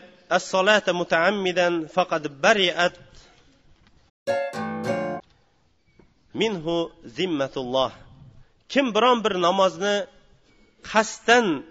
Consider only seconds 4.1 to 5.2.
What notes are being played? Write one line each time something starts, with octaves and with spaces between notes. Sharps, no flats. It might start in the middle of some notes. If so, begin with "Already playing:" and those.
C#5 F5 A5
G2 E3 A3
F2 G#2 D3 F3 F4 C#5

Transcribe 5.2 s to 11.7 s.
منه ذمة الله kim biron bir namozni qasddan